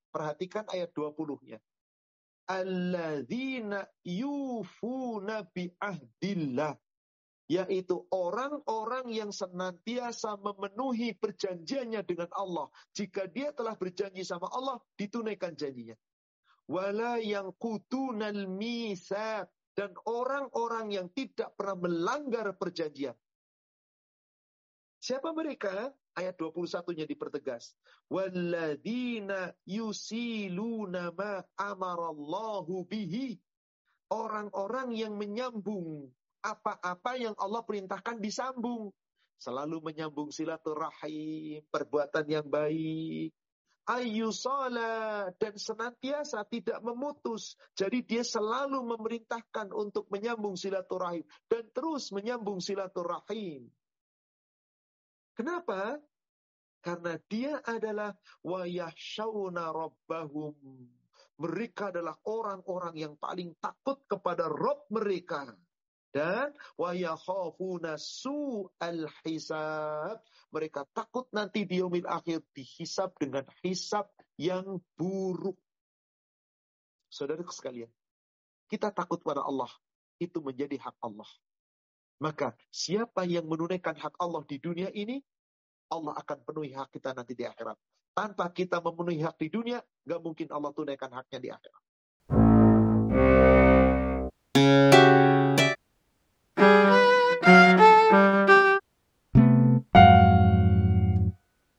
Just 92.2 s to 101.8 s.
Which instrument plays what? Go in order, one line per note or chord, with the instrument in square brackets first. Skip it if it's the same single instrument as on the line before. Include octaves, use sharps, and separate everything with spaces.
[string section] A1
C2
[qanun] C#3
F#4 G4 E5
D5 E5
[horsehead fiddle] G3 G#4
B4
F#3 F5
A4
G3
G4
[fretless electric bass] C3 A3 B3
[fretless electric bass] F2 G#2 F#3 [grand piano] F5 F#5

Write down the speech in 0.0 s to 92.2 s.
Perhatikan ayat 20-nya alladzina yufuna bi ahdillah yaitu orang-orang yang senantiasa memenuhi perjanjiannya dengan Allah. Jika dia telah berjanji sama Allah, ditunaikan janjinya. Wala yang kutunal misa dan orang-orang yang tidak pernah melanggar perjanjian. Siapa mereka? Ayat 21-nya dipertegas. Walladina yusiluna ma amarallahu bihi. Orang-orang yang menyambung apa-apa yang Allah perintahkan disambung. Selalu menyambung silaturahim, perbuatan yang baik. Ayyusala dan senantiasa tidak memutus. Jadi dia selalu memerintahkan untuk menyambung silaturahim. Dan terus menyambung silaturahim. Kenapa? Karena dia adalah wayahsyauna rabbahum. Mereka adalah orang-orang yang paling takut kepada Rob mereka. Dan wayakhafuna al hisab. Mereka takut nanti di akhir dihisab dengan hisab yang buruk. Saudara sekalian, kita takut pada Allah. Itu menjadi hak Allah. Maka siapa yang menunaikan hak Allah di dunia ini, Allah akan penuhi hak kita nanti di akhirat. Tanpa kita memenuhi hak di dunia, gak mungkin Allah tunaikan haknya di akhirat.